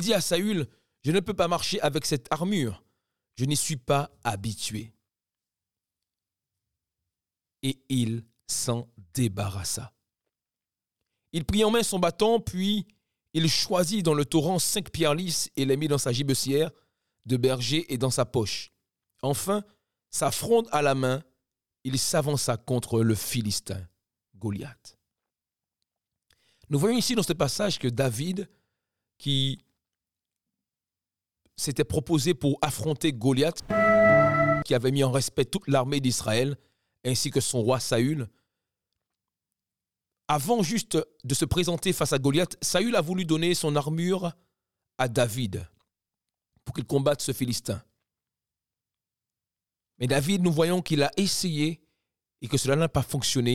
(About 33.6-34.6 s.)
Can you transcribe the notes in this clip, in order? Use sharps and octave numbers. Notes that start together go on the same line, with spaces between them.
G#2 G#3 E5
A2 D3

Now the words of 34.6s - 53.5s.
qui avait mis en respect toute l'armée d'Israël, ainsi que son roi Saül. Avant juste de se présenter face à Goliath, Saül a voulu donner son armure à David pour qu'il combatte ce Philistin. Mais David, nous voyons qu'il a essayé et que cela n'a pas fonctionné,